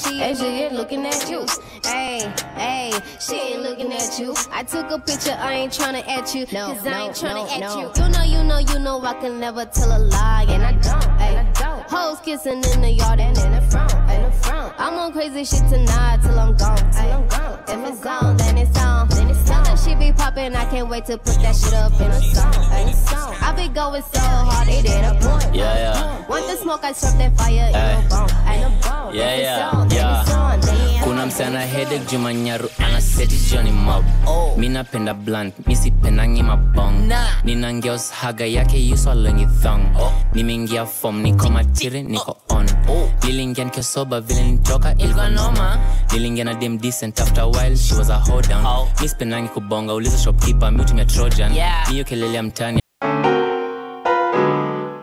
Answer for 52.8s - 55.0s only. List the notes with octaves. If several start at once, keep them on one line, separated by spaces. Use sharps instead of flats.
D3 A3 C#4
C4 F#4 A#4 G5 A#5
F4 B4 A#5
D3 F#3 G#3 B3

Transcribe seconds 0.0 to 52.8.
She ain't, she ain't looking at you. Hey, hey, she ain't looking at you. I took a picture. I ain't tryna at you. No, Cause I ain't tryna at you. You know, you know, you know, I can never tell a lie. And I don't, ay. Hoes kissing in the yard and in the front, in the front. I'm on crazy shit tonight till I'm gone. Till I'm gone. If it's on, then it's on. Then it's on. That shit be poppin', I can't wait to put that shit up in a song. In a song. I be going so hard, it ain't a point. Yeah, yeah. Want the smoke, I serve that fire in a bone. In a bone. Yeah, yeah, on, then yeah. on. Kuna msana hedek jumanyaru anaseti joni mob mi napenda blunt mi sipendangi mabong nina ngeos haga yake yuswalengi thong nimeingia fom niko matiri niko on niliingia nikisoba vile nitoka ilikuwa noma niliingia na dem decent after a while she was a hold down mi sipendangi kubonga uliza shopkeeper mi utumia trojan Yeah. miyo kelele ya mtani